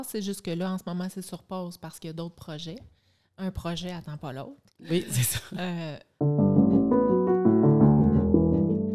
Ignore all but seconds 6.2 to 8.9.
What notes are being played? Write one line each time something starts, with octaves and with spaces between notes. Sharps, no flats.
D3
G2
A1
A1
B3
F#3
F#4
A2
D3
D2
E1
E1
E3
G2
A3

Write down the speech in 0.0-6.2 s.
C'est juste que là, en ce moment, c'est sur pause parce qu'il y a d'autres projets. Un projet attend pas l'autre. Oui, c'est ça. Euh,